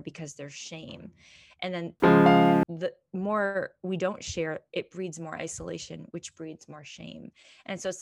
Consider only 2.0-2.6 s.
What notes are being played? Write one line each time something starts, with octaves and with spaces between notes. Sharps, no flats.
C#3 F3 G#3
F5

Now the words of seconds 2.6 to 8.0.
the more we don't share, it breeds more isolation, which breeds more shame. And so it's